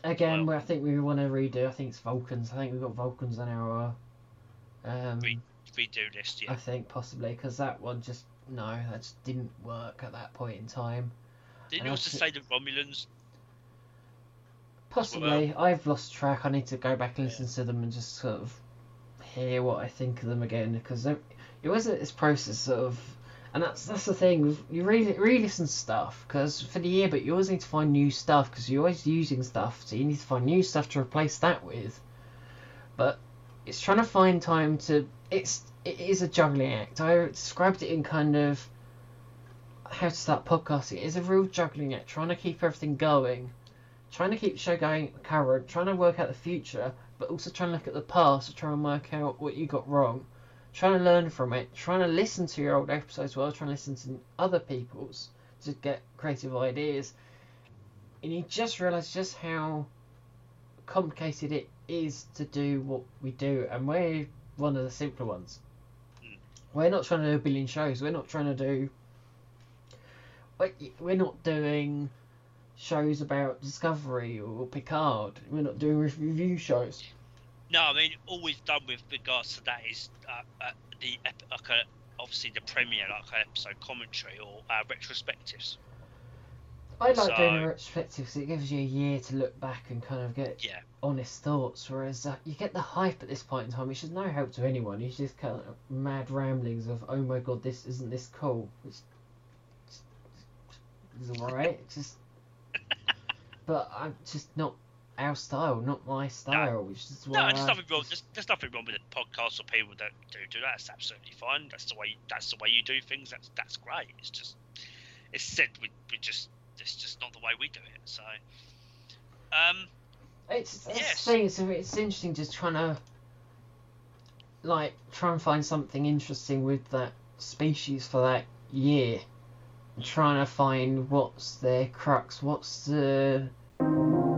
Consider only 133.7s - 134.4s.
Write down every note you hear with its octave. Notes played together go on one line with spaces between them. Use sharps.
D#3 C4 D#4
C3 C4 D#4
D#3 C#4 F4